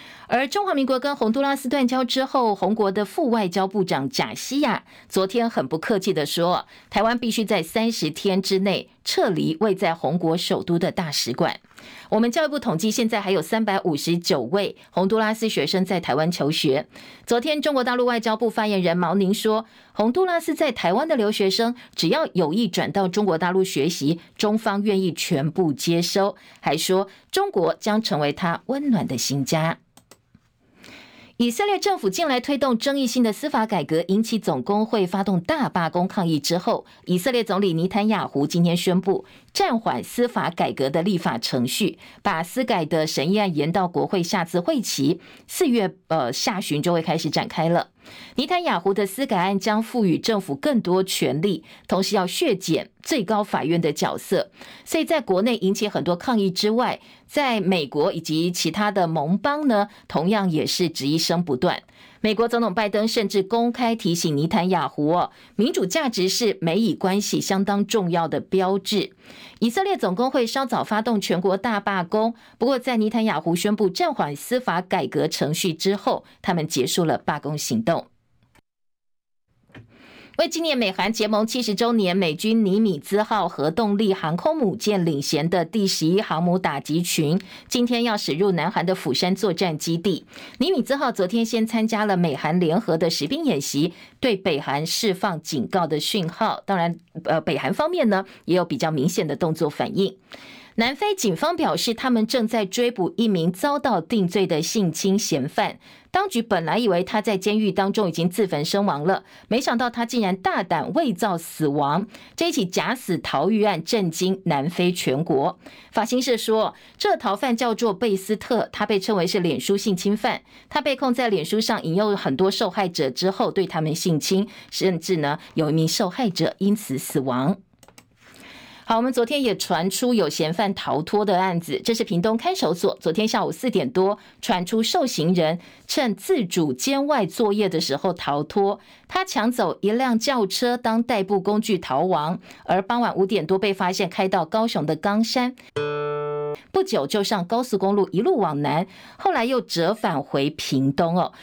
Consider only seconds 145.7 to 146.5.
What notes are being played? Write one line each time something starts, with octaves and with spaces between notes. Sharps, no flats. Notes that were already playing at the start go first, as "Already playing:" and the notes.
D3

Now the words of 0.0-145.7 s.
而中华民国跟洪都拉斯断交之后，洪国的副外交部长贾西亚昨天很不客气地说，台湾必须在三十天之内撤离位在洪国首都的大使馆。我们教育部统计，现在还有三百五十九位洪都拉斯学生在台湾求学。昨天，中国大陆外交部发言人毛宁说，洪都拉斯在台湾的留学生只要有意转到中国大陆学习，中方愿意全部接收，还说中国将成为他温暖的新家。以色列政府近来推动争议性的司法改革，引起总工会发动大罢工抗议之后，以色列总理尼坦雅胡今天宣布暂缓司法改革的立法程序，把司改的审议案延到国会下次会期，四月呃下旬就会开始展开了。尼坦雅胡的司改案将赋予政府更多权力，同时要削减最高法院的角色，所以在国内引起很多抗议之外，在美国以及其他的盟邦呢，同样也是质疑声不断。美国总统拜登甚至公开提醒尼坦雅胡哦，民主价值是美以关系相当重要的标志。以色列总工会稍早发动全国大罢工，不过在尼坦雅胡宣布暂缓司法改革程序之后，他们结束了罢工行动。为纪念美韩结盟七十周年，美军尼米兹号核动力航空母舰领衔的第十一航母打击群，今天要驶入南韩的釜山作战基地。尼米兹号昨天先参加了美韩联合的实兵演习，对北韩释放警告的讯号。当然，呃，北韩方面呢也有比较明显的动作反应。南非警方表示，他们正在追捕一名遭到定罪的性侵嫌犯。当局本来以为他在监狱当中已经自焚身亡了，没想到他竟然大胆伪造死亡。这一起假死逃狱案震惊南非全国。法新社说，这逃犯叫做贝斯特，他被称为是脸书性侵犯。他被控在脸书上引诱很多受害者之后，对他们性侵，甚至呢有一名受害者因此死亡。好，我们昨天也传出有嫌犯逃脱的案子，这是屏东看守所。昨天下午四点多，传出受刑人趁自主监外作业的时候逃脱，他抢走一辆轿车当代步工具逃亡，而傍晚五点多被发现开到高雄的冈山，